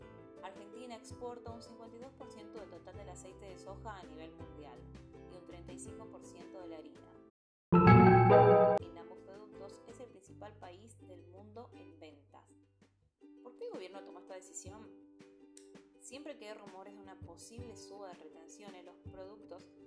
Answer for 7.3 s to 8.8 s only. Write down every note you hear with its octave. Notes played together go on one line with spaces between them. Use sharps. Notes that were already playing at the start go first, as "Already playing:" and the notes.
F3 A4 E6
A#2 F#3 F#4 G#5 E6 C#7
G5
G#4 B4 D#5 G5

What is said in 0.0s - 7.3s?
Argentina exporta un 52% del total del aceite de soja a nivel mundial y un 35% de la harina.